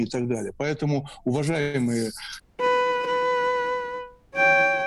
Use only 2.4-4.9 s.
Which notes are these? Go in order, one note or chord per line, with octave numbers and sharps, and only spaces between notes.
B4
B4
C#5 G5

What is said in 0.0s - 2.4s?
и так далее. Поэтому, уважаемые